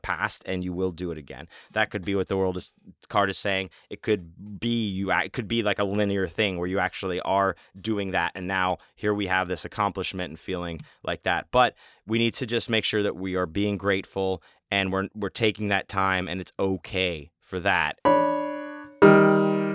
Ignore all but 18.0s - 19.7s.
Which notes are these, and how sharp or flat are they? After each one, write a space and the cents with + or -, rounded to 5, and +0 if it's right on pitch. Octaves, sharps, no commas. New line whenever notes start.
D4 +15 C#5 +0 B5 -10
D#3 +15 G3 +15